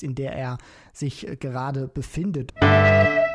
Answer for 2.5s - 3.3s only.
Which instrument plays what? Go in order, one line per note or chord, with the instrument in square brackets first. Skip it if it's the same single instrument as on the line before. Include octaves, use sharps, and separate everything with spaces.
[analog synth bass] G2 [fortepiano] D3 [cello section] E5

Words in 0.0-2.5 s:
in der er sich äh, gerade befindet.